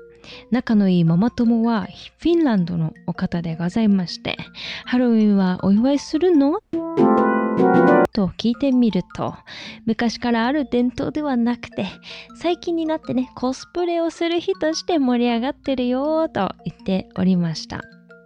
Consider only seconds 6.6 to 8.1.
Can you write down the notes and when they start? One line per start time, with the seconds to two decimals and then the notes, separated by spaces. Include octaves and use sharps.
6.73 E4
6.97 G#3 A3 C4 F4 G4 A4
7.18 B4
7.57 F#3 C4 F#4 A#4 B4
7.74 F3 B3 C#4 F4 B4
7.87 C#4 D4 A#4 C#5 D5